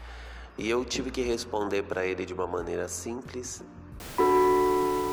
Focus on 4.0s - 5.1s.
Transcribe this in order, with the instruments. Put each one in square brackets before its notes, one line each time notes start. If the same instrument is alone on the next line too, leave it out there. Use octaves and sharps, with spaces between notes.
[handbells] D4 F#4 A4 B5